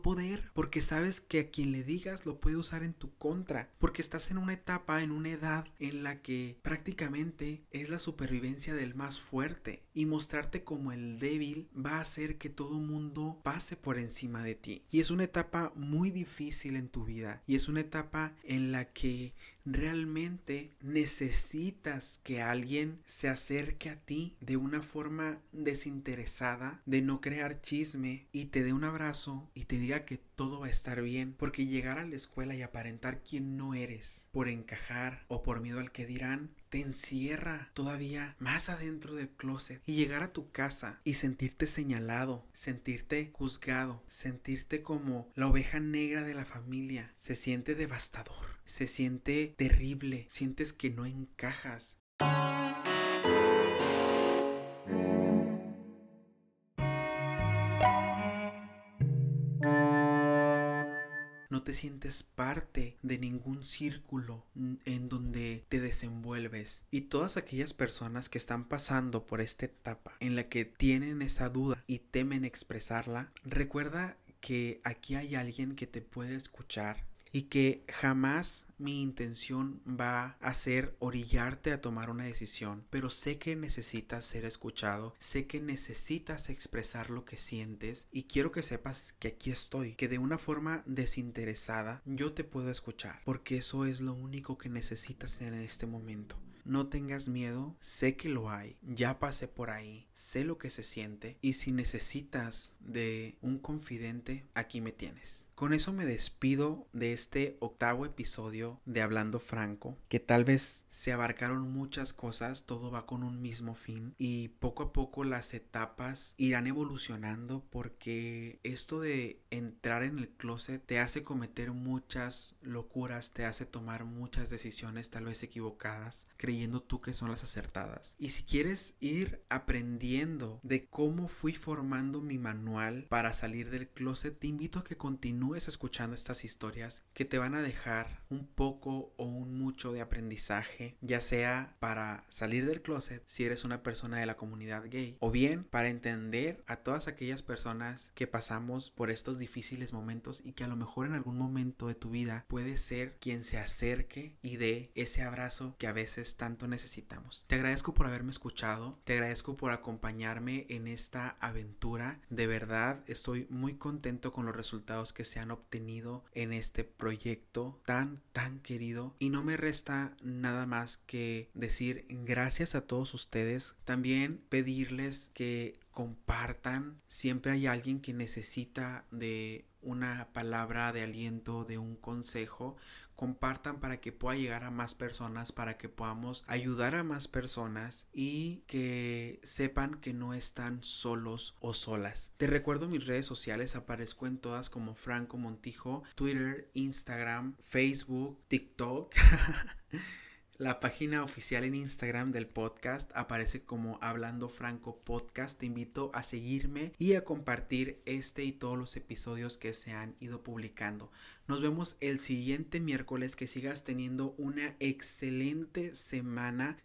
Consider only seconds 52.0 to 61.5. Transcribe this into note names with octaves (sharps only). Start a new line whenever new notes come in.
D3 C#4
F#3 D#4 F#4 E5
F2 G#2 A4 B4
A#2 C#3 F4 F#4 C5
F#2 E3 A3
C#3 D#4 F#4
G#2 E3
G2 D#5 F#5 B5
G#3
C3 D#3
D3 D4 A6